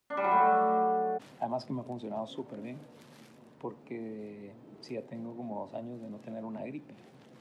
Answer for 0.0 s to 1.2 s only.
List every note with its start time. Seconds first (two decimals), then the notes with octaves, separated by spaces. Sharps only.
0.10 D4
0.17 G3
0.24 F#3
0.31 A3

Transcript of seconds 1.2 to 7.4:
además que me ha funcionado súper bien, porque sí, ya tengo como dos años de no tener una gripe.